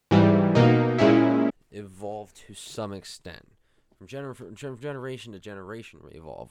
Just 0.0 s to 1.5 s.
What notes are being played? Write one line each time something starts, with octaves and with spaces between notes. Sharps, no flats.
G#2 E3 G3
B2 A#3 D#4
A#2 G#3 C#4 E4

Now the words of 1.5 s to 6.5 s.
evolve to some extent From, gener- from generation to generation, we evolve.